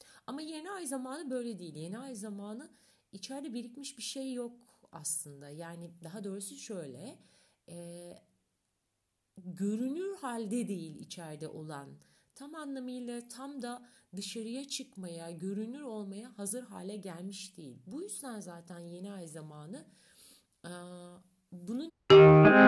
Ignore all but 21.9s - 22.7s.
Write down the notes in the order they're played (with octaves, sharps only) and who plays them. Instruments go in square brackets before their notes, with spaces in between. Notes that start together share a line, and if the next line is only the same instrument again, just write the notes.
[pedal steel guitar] D#3 [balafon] G4
[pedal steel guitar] G#3 C4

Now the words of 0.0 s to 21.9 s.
Ama yeni ay zamanı böyle değil. Yeni ay zamanı içeride birikmiş bir şey yok aslında. Yani daha doğrusu şöyle e, görünür halde değil içeride olan tam anlamıyla tam da dışarıya çıkmaya, görünür olmaya hazır hale gelmiş değil. Bu yüzden zaten yeni ay zamanı bunun